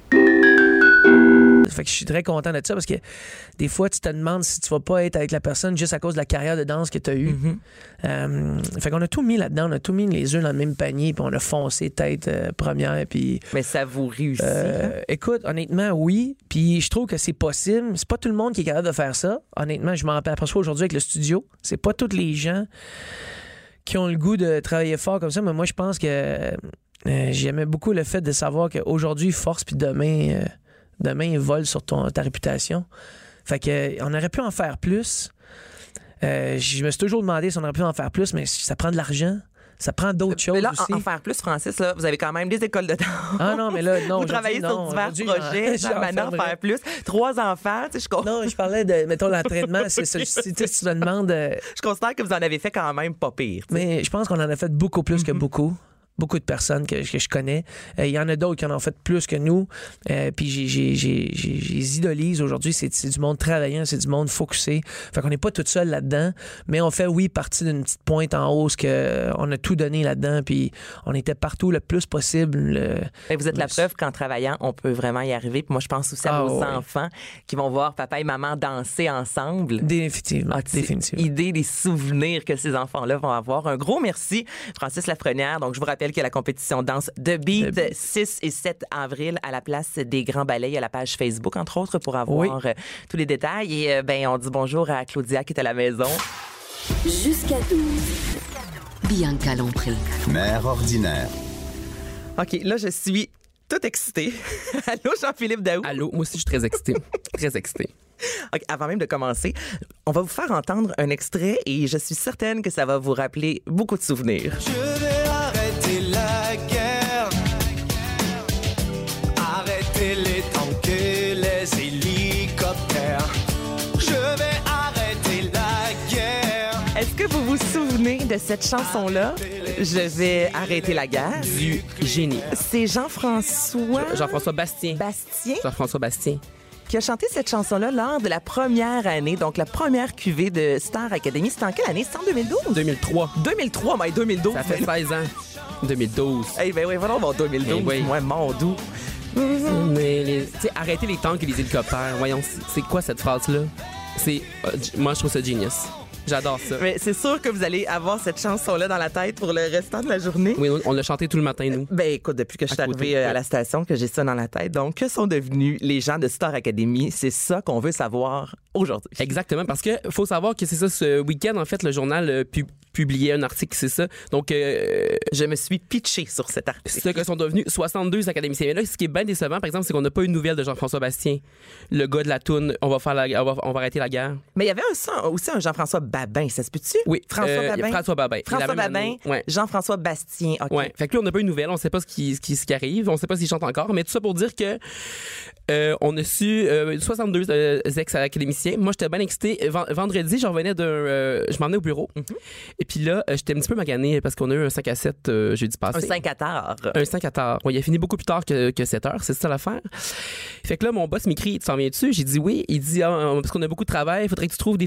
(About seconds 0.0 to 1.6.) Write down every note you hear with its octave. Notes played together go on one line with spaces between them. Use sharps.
C4 E4 G4 A#6
A6
G#6
G6
F#6
B3 E4 G4